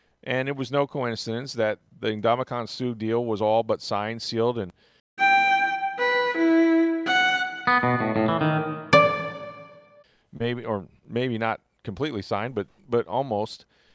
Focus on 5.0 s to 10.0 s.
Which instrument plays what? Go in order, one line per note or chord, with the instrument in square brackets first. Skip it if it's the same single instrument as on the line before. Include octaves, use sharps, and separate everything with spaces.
[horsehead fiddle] G5
B4
E4
F#5
[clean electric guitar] B3
B2
A2
A2
E3
D#3
[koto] D5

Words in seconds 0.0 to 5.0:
and it was no coincidence that the Ndamukong Suh deal was all but signed, sealed, and